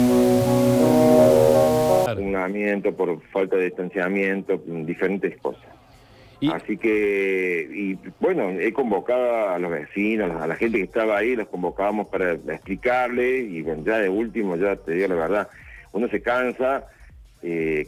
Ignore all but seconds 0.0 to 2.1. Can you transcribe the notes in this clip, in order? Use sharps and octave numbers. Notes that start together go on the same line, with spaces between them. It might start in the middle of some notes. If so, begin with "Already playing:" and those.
Already playing: B2
F#3
B2 C#4
D#3
D#2
D#3
F#3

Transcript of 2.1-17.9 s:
acumulamiento, por falta de distanciamiento, diferentes cosas. Y- Así que, y bueno, he convocado a los vecinos, a la gente que estaba ahí, los convocábamos para explicarle y bueno, ya de último, ya te digo la verdad, uno se cansa, eh,